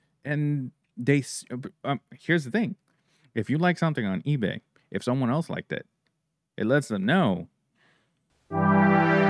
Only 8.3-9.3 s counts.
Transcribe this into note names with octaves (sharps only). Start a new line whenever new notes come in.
G2 E3 G3 G4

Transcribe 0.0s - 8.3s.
and they. Um, here's the thing: if you like something on eBay, if someone else liked it, it lets them know.